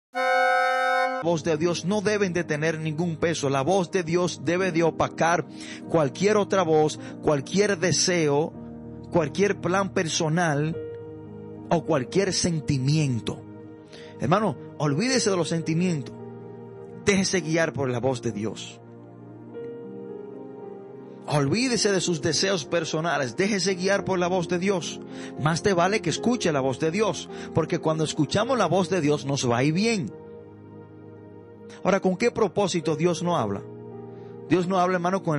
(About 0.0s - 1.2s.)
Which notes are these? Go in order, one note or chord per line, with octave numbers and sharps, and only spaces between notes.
C4 F#5